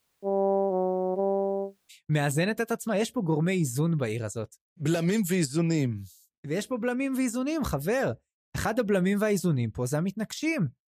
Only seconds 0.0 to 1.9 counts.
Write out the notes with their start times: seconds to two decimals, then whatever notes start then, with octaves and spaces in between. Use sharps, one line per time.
0.24 G3
0.71 F#3
1.17 G3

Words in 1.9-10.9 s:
מאזנת את עצמה, יש פה גורמי איזון בעיר הזאת. בלמים ואיזונים. ויש פה בלמים ואיזונים, חבר. אחד הבלמים והאיזונים פה זה המתנגשים.